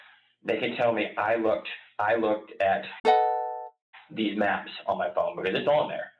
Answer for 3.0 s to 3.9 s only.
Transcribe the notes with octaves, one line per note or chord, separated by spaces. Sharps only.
A4 B4 D#5 F#5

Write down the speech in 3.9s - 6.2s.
these maps on my phone because it's on there.